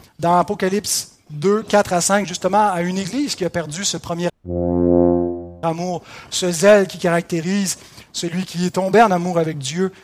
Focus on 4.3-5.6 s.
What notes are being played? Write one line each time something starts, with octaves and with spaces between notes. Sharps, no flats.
F2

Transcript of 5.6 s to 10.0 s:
amour, ce zèle qui caractérise celui qui est tombé en amour avec Dieu.